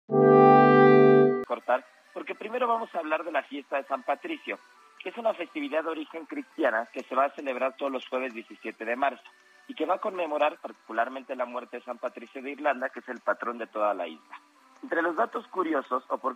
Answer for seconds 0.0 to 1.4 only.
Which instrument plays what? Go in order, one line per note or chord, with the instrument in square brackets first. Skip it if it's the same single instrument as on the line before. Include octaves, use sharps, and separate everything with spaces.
[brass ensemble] D3 A3 B3 G4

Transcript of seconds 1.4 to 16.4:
cortar, porque primero vamos a hablar de la fiesta de San Patricio, que es una festividad de origen cristiana que se va a celebrar todos los jueves 17 de marzo y que va a conmemorar particularmente la muerte de San Patricio de Irlanda, que es el patrón de toda la isla. Entre los datos curiosos, o por